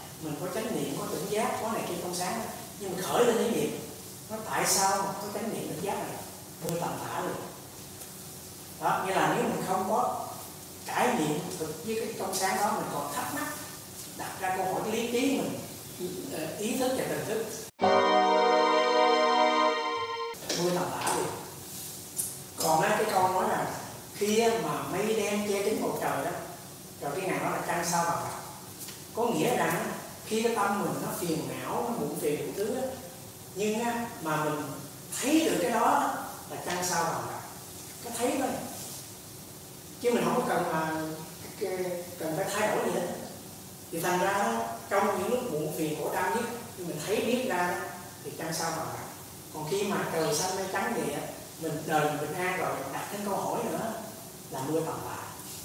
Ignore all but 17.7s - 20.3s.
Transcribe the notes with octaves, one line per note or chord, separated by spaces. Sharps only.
G3 B3 D#4 A#4 C#5 F#5 C6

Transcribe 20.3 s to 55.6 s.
vô tầm tả được. còn á, cái câu nói là khi mà mây đen che kín bầu trời đó rồi cái này nó là trăng sao bằng mặt có nghĩa rằng khi cái tâm mình nó phiền não nó muộn phiền đủ thứ đó, nhưng á, mà mình thấy được cái đó là trăng sao bằng đó cái thấy thôi. Chứ mình không có cần mà cần phải thay đổi gì hết. Thì thành ra đó, trong những lúc muộn phiền khổ đau nhất thì mình thấy biết ra thì trăng sao bằng mặt còn khi mà trời xanh mây trắng thì mình đời mình bình an rồi đặt thêm câu hỏi nữa là mưa tầm lại